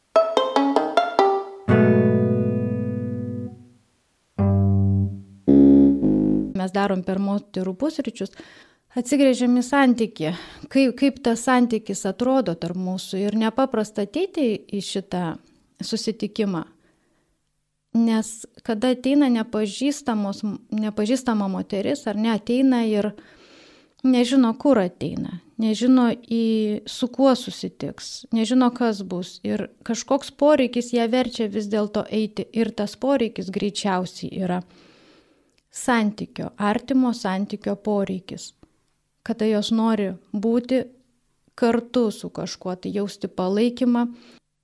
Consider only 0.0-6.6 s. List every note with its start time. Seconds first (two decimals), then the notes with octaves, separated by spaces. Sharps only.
0.16 E5
0.37 C5
0.56 C#4
0.76 D#3
0.97 F5
1.19 G4
1.68 G#2 B2 F#3 A3 B3
4.39 G2
5.47 C#2
6.02 G#1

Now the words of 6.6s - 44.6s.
mes darom per moterų pusryčius atsigrėžiam į santyki, kaip, kaip tas santykis atrodo tarp mūsų ir nepaprasta ateiti į šitą susitikimą. Nes kada ateina nepažįstama moteris ar ne, ateina ir nežino, kur ateina, nežino, į, su kuo susitiks, nežino, kas bus. Ir kažkoks poreikis ją verčia vis dėlto eiti. Ir tas poreikis greičiausiai yra santykio, artimo santykio poreikis kada jos nori būti kartu su kažkuo, tai jausti palaikymą,